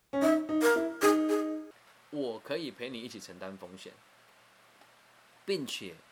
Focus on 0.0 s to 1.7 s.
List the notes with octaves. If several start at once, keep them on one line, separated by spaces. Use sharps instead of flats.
C#4
D#4 E5
D#4
A#4
E4
D#4 G#4
G#4